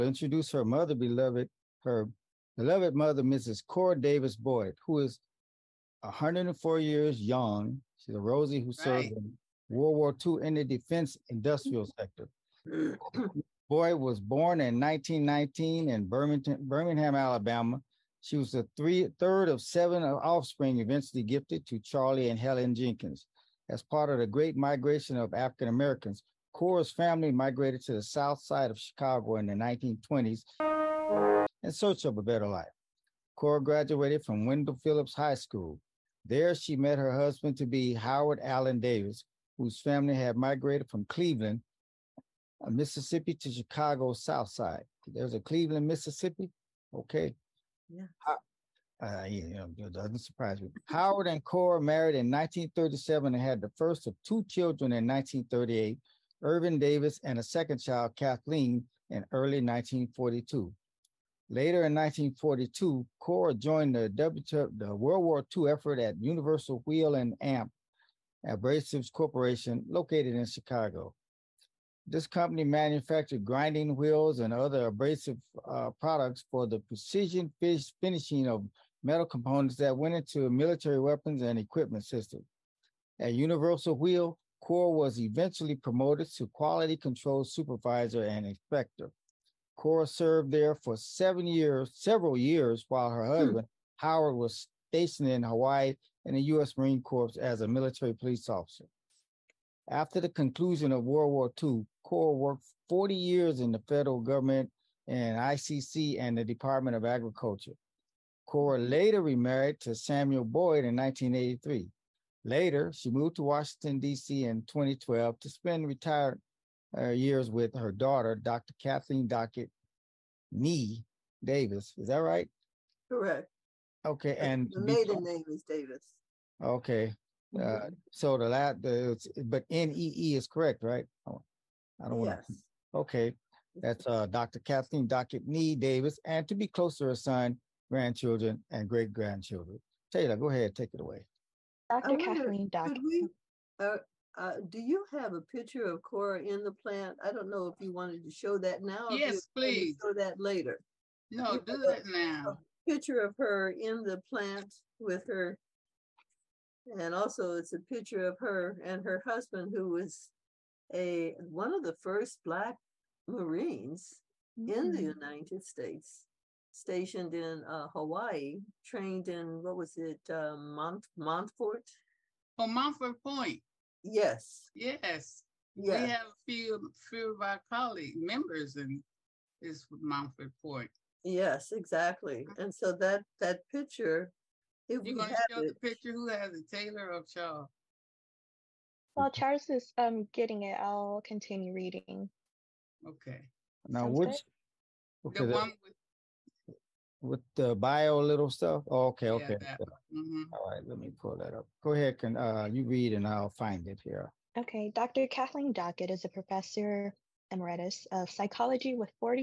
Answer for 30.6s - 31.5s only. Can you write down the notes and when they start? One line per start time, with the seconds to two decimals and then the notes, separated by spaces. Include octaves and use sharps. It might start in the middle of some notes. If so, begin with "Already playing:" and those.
Already playing: D#4
31.10 G#2 D#3 G#3